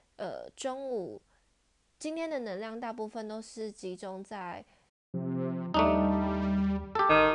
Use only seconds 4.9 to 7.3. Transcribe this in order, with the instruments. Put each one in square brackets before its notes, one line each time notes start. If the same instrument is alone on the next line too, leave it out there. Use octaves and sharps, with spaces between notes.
[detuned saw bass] C3 [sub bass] F3
[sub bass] D#2 [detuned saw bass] G3 [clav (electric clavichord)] A3 D4 D#4
[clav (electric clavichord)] G4 A4
[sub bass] A1 [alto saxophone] D#3